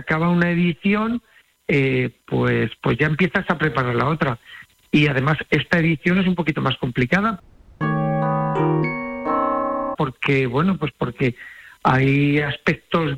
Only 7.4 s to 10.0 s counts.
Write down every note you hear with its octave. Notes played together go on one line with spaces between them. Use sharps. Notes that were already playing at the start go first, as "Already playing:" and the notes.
D#3 A3 G4 C#5
B3
D#3 F4 G4 A#4
B3 C#7
D#3 C4 C#4